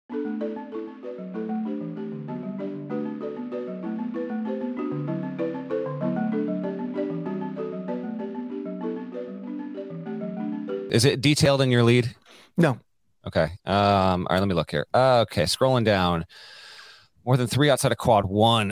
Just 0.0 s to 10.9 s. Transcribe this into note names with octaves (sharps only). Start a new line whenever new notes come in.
B3 D4 A4
A3
E4 A4 D5
C4
E4 A4
C4
F#4 B4 D5
F#3
A3 E4 A4
A3
D4 G4 C5
E3
A3 C4 G4
D3
F#3 B3 F#4
G3
D4 G4 D5
D3
A3 D4 F#4 B4
C4
F#4 A4 D5
B3
F#4 B4 D5
F#3
A3 C4 E4
B3
E4 B4
A3
C4 G4 C5
B3
D4 F#4
D3
F#3 C4 E4
C4
E4 B4 D5
C4
E4 A4 C5
D3
F#3 B3 E4
A3
D4 A4
F#3
C4 G4 D5
B3
D4 G4 D5
E3
G3 C4 F#4
C4
F#4 A4 D5
F#3
B3 F#4 B4 D5
A3
C4 G4 D5
B3
D4 G4
F#3
B3 E4 A4
C4
F#4 B4 D5
G3
B3 D4
C4
G4 D5
E3
A3 C4 G4
F#3
A3 D4
C4
G4 B4